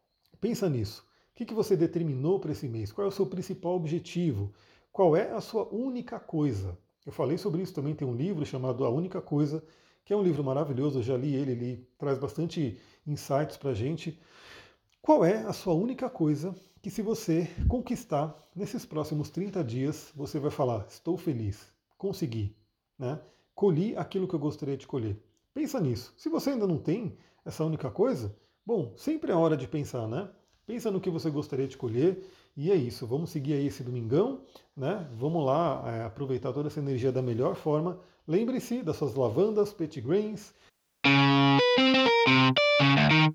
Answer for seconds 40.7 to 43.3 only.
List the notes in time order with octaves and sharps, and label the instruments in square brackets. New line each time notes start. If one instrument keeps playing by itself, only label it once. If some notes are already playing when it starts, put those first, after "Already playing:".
[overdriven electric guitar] C#3
B4
C4
C4
A#4
C3
D5
C#3
D2
D#3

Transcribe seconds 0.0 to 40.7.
Pensa nisso. O que, que você determinou para esse mês? Qual é o seu principal objetivo? Qual é a sua única coisa? Eu falei sobre isso também, tem um livro chamado A Única Coisa, que é um livro maravilhoso, eu já li ele, ele traz bastante insights para a gente. Qual é a sua única coisa que, se você conquistar nesses próximos 30 dias, você vai falar: estou feliz, consegui, né? Colhi aquilo que eu gostaria de colher. Pensa nisso. Se você ainda não tem essa única coisa, bom, sempre é hora de pensar, né? Pensa no que você gostaria de colher e é isso. Vamos seguir aí esse domingão, né? Vamos lá é, aproveitar toda essa energia da melhor forma. Lembre-se das suas lavandas, petitgrains,